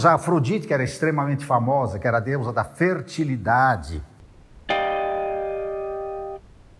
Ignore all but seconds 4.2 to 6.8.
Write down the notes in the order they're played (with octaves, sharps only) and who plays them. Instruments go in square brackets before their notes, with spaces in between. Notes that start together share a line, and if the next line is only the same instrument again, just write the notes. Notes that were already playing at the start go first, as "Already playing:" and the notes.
[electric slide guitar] G4 D5 D#5 F5 G5